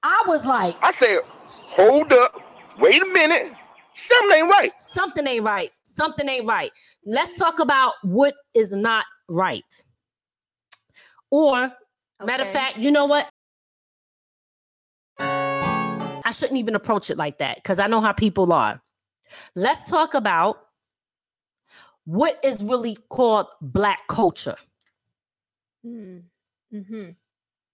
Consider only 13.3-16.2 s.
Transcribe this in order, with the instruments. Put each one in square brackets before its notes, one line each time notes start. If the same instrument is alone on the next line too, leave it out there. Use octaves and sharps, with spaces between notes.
[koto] C#3 A4 F#5 [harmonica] C#5
[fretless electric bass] F3 A3 [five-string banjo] G4 B4 A5
[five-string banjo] F#3 D4 A4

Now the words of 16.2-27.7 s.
I shouldn't even approach it like that because I know how people are. Let's talk about what is really called black culture. Mm-hmm.